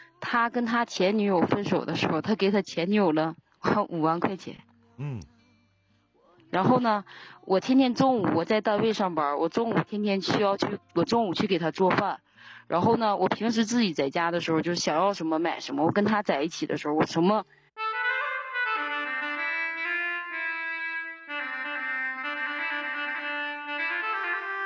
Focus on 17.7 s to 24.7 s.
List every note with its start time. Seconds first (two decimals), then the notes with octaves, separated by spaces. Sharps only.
17.78 A4
17.93 B4
18.03 B4
18.10 C5
18.21 D5
18.25 C5
18.54 B4
18.66 A4
18.77 D4
18.89 D4
19.05 C4
19.22 D4
19.37 E4
19.76 E4
19.85 F4
20.32 E4
21.28 D4
21.40 C4
21.52 C4
21.64 D4
21.76 C4
22.17 C4
22.23 D4
22.35 C4
22.47 D4
22.59 E4
22.71 D4
22.83 C4
22.95 D4
23.07 C4
23.15 E4
23.19 D4
23.67 D4
23.79 E4
23.90 F4
24.03 A4
24.13 G4
24.24 F4
24.33 G4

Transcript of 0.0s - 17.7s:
他跟他前女友分手的时候，他给他前女友了五万块钱。嗯然后呢，我天天中午我在单位上班，我中午天天需要去，我中午去给他做饭。然后呢，我平时自己在家的时候，就是想要什么买什么。我跟他在一起的时候，我什么，